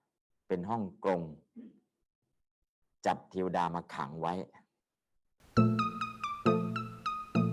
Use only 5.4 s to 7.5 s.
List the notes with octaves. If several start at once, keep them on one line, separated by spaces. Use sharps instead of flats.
A#2 F3 A3 E6
D#6
D#6
D6
A#2 F3 A3 D#6
E6
D#6
A#2 F3 A3 D#6